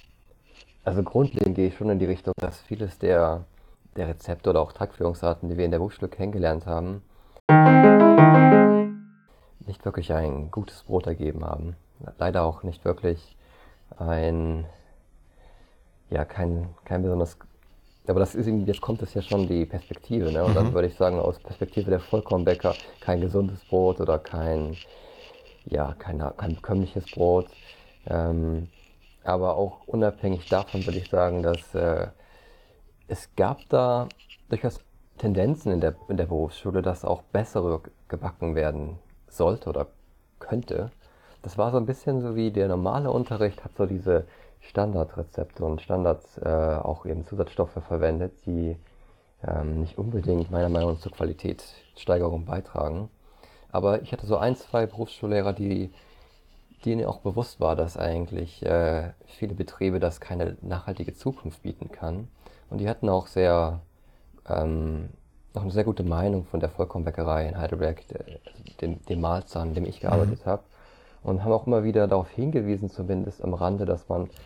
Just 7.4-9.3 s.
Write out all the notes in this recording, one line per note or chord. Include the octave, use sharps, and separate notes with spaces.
D#3
C4
G#3
E4
D#3
C4
G#3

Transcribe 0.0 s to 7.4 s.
Also grundlegend gehe ich schon in die Richtung, dass vieles der, der Rezepte oder auch Tagführungsarten, die wir in der Berufsschule kennengelernt haben,